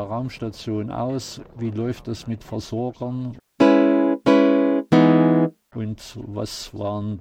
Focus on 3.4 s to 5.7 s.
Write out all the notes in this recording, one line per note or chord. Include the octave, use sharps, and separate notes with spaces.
G#3 C#4 E4 B4
G#3 C#4 E4 B4
E3 G#3 B3 D#4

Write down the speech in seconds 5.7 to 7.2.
und was waren